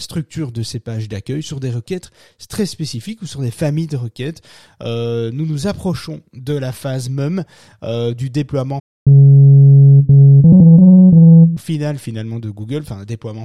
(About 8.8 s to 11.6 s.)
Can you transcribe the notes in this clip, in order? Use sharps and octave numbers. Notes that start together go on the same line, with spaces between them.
C#3
C#3
E3
F#3
E3
F#3
E3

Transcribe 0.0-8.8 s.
structure de ces pages d'accueil sur des requêtes très spécifiques ou sur des familles de requêtes. Euh, nous nous approchons de la phase même euh, du déploiement